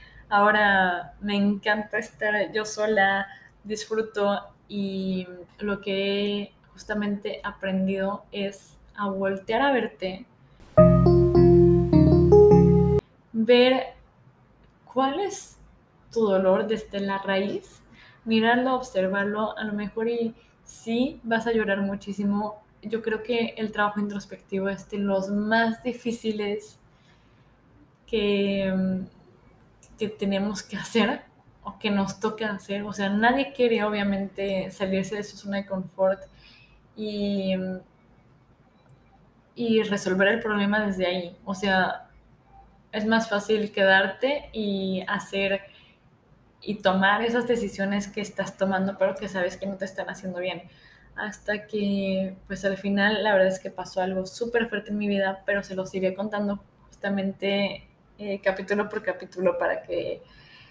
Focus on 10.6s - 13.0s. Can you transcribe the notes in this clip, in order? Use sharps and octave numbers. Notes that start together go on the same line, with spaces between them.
C2 C3 F3 D#5
F4
C2 C3 F3 F4
D#2 C#3 F3 D#4
D#4
F4
G#4
D#2 C#3 F3 G#4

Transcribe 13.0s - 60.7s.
ver cuál es tu dolor desde la raíz, mirarlo, observarlo, a lo mejor y sí vas a llorar muchísimo. Yo creo que el trabajo introspectivo es de los más difíciles que, que tenemos que hacer o que nos toca hacer. O sea, nadie quiere obviamente salirse de su zona de confort y, y resolver el problema desde ahí. O sea, es más fácil quedarte y hacer y tomar esas decisiones que estás tomando, pero que sabes que no te están haciendo bien. Hasta que, pues al final, la verdad es que pasó algo súper fuerte en mi vida, pero se los iré contando justamente eh, capítulo por capítulo para que